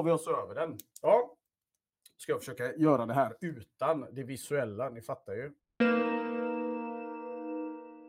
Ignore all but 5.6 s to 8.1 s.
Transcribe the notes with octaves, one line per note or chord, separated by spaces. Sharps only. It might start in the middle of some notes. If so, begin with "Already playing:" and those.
A#3 D#4 B4 E7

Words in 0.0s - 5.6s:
vi oss över den? Ja, ska jag försöka göra det här utan det visuella, ni fattar ju.